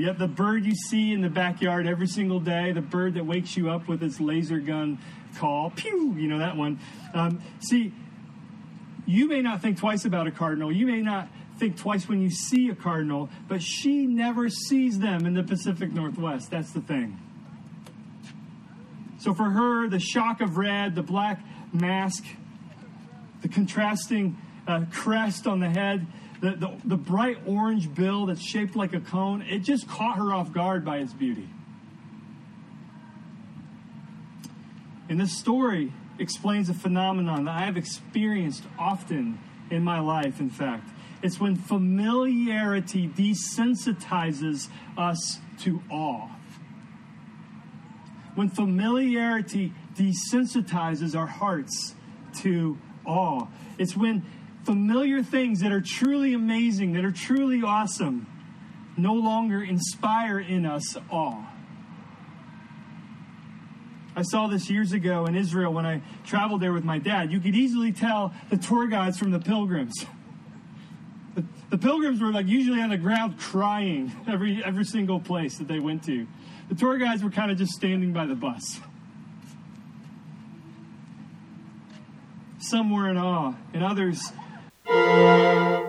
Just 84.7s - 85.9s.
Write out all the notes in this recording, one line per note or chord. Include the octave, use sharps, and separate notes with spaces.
F3 A4 A#4 F5 B5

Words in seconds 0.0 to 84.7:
Yet the bird you see in the backyard every single day, the bird that wakes you up with its laser gun call, pew, you know that one. Um, see, you may not think twice about a cardinal. You may not think twice when you see a cardinal, but she never sees them in the Pacific Northwest. That's the thing. So for her, the shock of red, the black mask, contrasting uh, crest on the head, the, the, the bright orange bill that's shaped like a cone, it just caught her off guard by its beauty. And this story explains a phenomenon that I have experienced often in my life, in fact. It's when familiarity desensitizes us to awe when familiarity desensitizes our hearts to awe. It's when familiar things that are truly amazing, that are truly awesome, no longer inspire in us awe. I saw this years ago in Israel when I traveled there with my dad. You could easily tell the tour guides from the pilgrims. The, the pilgrims were like usually on the ground crying every every single place that they went to. The tour guides were kind of just standing by the bus. Some were in awe, and others,